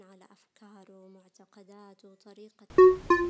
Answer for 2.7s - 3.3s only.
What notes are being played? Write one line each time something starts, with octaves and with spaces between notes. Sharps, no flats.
F#4
F4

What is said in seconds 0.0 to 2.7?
على أفكاره ومعتقداته وطريقة